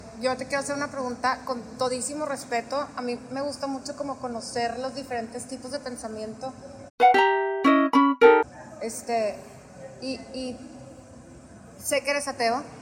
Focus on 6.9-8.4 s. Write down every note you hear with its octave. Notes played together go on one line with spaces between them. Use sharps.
B4 F5 F#5
G4 E5 A#5
C#4 E4 D#5
C#4 B5
D#4 G4 A4 A#4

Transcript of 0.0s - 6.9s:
yo te quiero hacer una pregunta con todísimo respeto. A mí me gusta mucho como conocer los diferentes tipos de pensamiento.